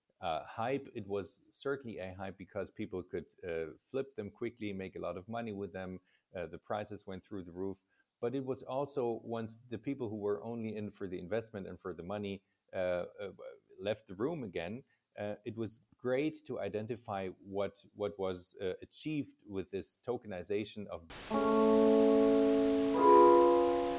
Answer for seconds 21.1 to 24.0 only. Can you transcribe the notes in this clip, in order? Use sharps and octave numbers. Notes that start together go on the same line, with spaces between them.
A3 C#4
F4 G#4 B4